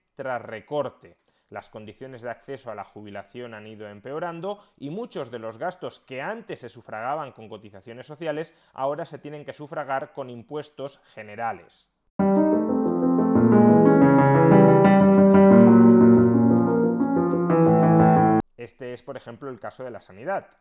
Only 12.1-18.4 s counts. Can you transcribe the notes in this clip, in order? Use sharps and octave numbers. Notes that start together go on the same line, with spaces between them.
G3
D#4
A3
C4
F3
C4
A3
A#2
G#3
E3
C#4
C#3
C#3
E3
G3
G3
G3
G3
G3
G3
A#2
F#3
F#3
A#2
A#2
C#4
F3
A#3
F3
C#4
F3
F3
E3
A2
E3
A2
A2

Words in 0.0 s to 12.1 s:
tras recorte. Las condiciones de acceso a la jubilación han ido empeorando y muchos de los gastos que antes se sufragaban con cotizaciones sociales ahora se tienen que sufragar con impuestos generales.